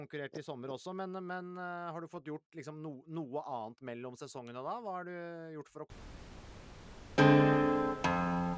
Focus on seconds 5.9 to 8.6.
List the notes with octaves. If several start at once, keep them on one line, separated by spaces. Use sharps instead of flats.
D3 G#3 C4
F2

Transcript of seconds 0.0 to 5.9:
konkurrert i sommer også. Men, men uh, har du fått gjort liksom no, noe annet mellom sesongene da? Hva har du gjort for å